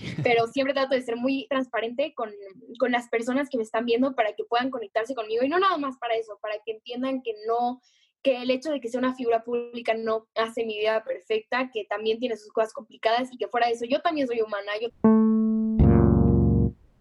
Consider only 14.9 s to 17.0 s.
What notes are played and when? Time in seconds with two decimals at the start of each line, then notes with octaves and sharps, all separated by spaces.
15.04 A3
15.79 C#2 F#2 A#2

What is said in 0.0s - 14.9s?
pero siempre trato de ser muy transparente con, con, las personas que me están viendo para que puedan conectarse conmigo y no nada más para eso, para que entiendan que no que el hecho de que sea una figura pública no hace mi vida perfecta, que también tiene sus cosas complicadas y que fuera de eso, yo también soy humana, yo